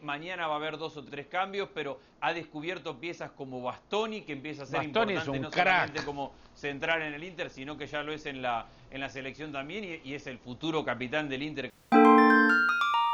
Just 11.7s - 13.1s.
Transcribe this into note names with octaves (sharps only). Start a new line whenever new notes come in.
A#3 D4 A4 G5
C6
A6
G6
F6
D#6
D6
A#5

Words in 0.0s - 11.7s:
Mañana va a haber dos o tres cambios, pero ha descubierto piezas como Bastoni, que empieza a ser importante no solamente como central en el Inter, sino que ya lo es en la, en la selección también y, y, es el futuro capitán del Inter